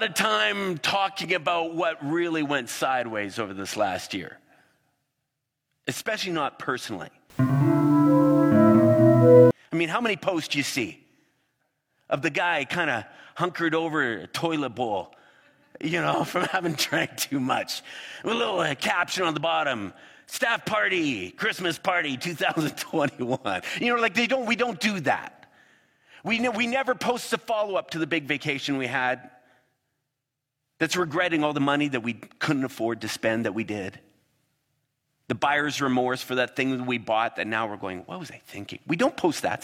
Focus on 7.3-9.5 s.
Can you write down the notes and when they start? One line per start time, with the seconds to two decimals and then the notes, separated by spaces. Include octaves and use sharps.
7.39 C3
7.49 C#3
7.61 D3 E4
7.83 E4
8.06 C5
8.29 E4
8.51 A2 D#5
8.74 A#2 D#5
8.97 B2 E4
9.21 B4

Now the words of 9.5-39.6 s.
I mean, how many posts do you see of the guy kind of hunkered over a toilet bowl, you know, from having drank too much? With a little uh, caption on the bottom staff party, Christmas party 2021. You know, like they don't, we don't do that. We, ne- we never post a follow up to the big vacation we had that's regretting all the money that we couldn't afford to spend that we did. The buyer's remorse for that thing that we bought that now we're going, what was I thinking? We don't post that